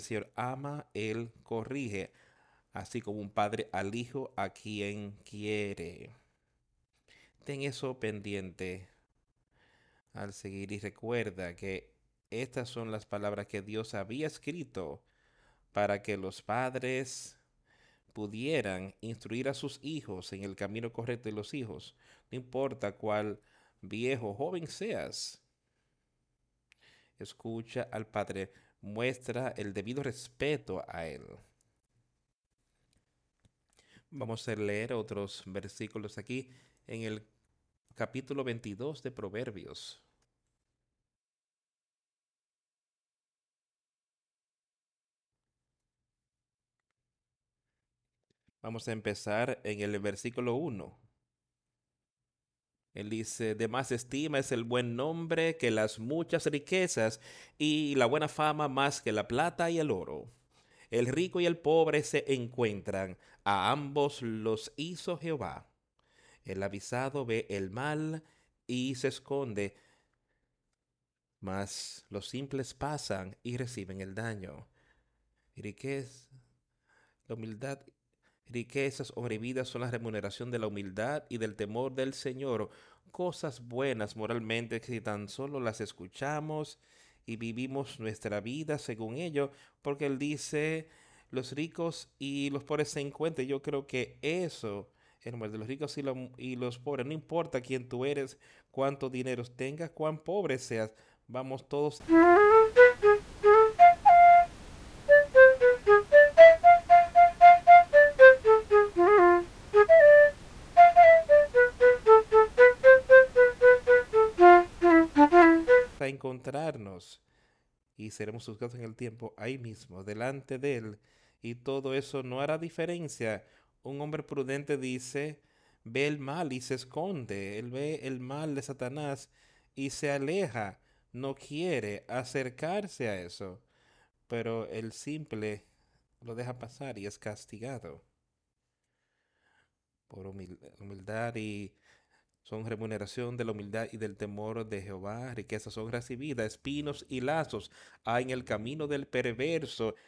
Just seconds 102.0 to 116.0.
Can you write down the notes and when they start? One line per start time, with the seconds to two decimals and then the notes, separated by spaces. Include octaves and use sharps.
102.08 E4
102.22 F4
102.36 G#4
102.50 A4
102.76 B4
103.02 G#4
103.43 G#4
103.53 A4
103.79 F5
104.05 G#5
104.08 F5
105.08 D5
105.34 C5
105.60 B4
105.86 G#4
106.12 D5
106.37 E5
106.63 F5
106.89 F5
107.15 F5
107.41 F5
107.67 F5
107.93 D5
108.19 C5
108.44 A4
108.70 G#4
108.96 F4
109.07 G#4
109.18 F4
109.73 G#4
109.88 E5
109.99 D5
110.76 F5
110.95 F5
111.03 E5
111.29 D5
111.54 B4
111.80 B4
112.06 A4
112.31 A4
112.57 B4
112.83 C5
113.09 C5
113.35 B4
113.61 B4
113.87 B4
114.12 A4
114.38 F4
114.81 F4
114.90 E4
115.15 D4
115.31 F4
115.42 E4
115.67 B4